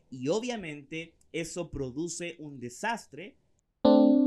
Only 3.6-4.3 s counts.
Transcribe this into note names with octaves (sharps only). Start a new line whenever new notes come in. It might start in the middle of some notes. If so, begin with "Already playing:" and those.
A3 C4 D4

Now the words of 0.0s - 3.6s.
Y obviamente eso produce un desastre